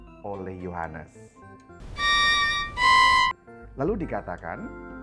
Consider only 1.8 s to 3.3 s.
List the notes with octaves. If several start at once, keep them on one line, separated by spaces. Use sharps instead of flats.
D6 A#6
B5 C6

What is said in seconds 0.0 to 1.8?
oleh Yohanes.